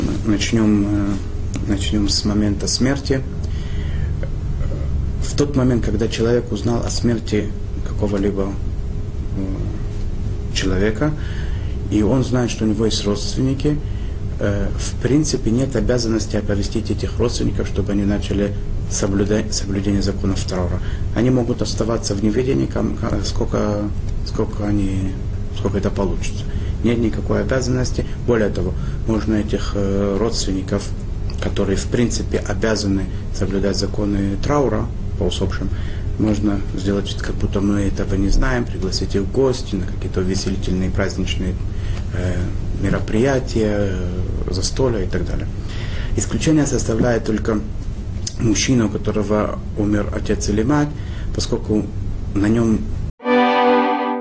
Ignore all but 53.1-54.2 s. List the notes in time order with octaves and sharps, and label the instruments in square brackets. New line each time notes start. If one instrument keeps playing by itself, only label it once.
[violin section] B3 D4 G4 D5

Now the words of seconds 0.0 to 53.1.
начнем, э, начнем с момента смерти. В тот момент, когда человек узнал о смерти какого-либо э, человека, и он знает, что у него есть родственники, э, в принципе нет обязанности оповестить этих родственников, чтобы они начали соблюдать, соблюдение законов траура. Они могут оставаться в неведении, сколько сколько, они, сколько это получится. Нет никакой обязанности. Более того, можно этих э, родственников, которые в принципе обязаны соблюдать законы траура по усопшим, можно сделать как будто мы этого не знаем, пригласить их в гости на какие-то веселительные праздничные э, мероприятия, э, застолья и так далее. Исключение составляет только мужчина, у которого умер отец или мать, поскольку на нем